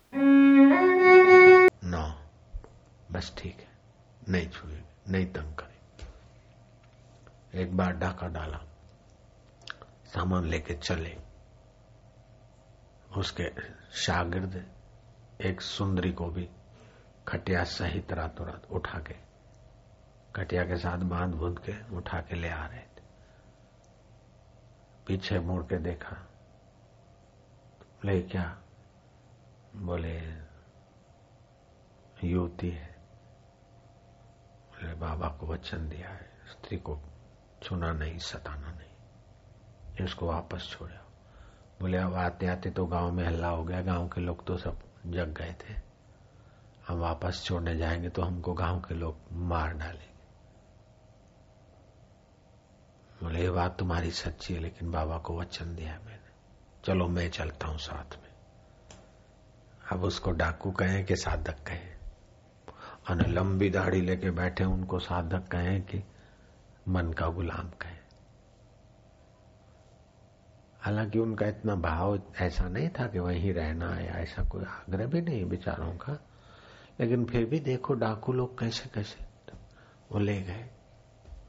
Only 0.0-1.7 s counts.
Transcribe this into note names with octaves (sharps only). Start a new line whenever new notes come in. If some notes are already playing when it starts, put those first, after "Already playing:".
C#4
F#4
F#4
F#4